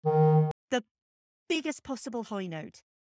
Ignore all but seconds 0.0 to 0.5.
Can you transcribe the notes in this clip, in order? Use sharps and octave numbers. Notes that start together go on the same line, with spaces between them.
D#3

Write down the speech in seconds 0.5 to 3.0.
the biggest possible high note.